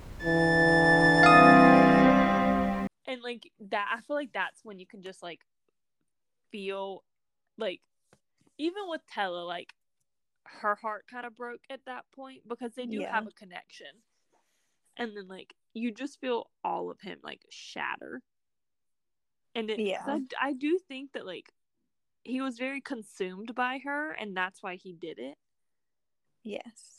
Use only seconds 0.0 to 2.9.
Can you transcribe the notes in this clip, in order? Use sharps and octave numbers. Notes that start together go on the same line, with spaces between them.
D3 E3 A6
G3 C4 F5 D#6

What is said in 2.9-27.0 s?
And like that, I feel like that's when you can just like feel like, even with Tella, like her heart kind of broke at that point because they do Yeah. have a connection. And then like you just feel all of him like shatter. And it, Yeah. I, I do think that like he was very consumed by her and that's why he did it. Yes.